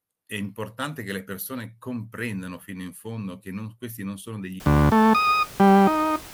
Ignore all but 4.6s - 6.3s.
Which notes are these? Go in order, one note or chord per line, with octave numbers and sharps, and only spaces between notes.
D2
A3
D#6
G3
D#4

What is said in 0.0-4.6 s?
è importante che le persone comprendano fino in fondo che non, questi non sono degli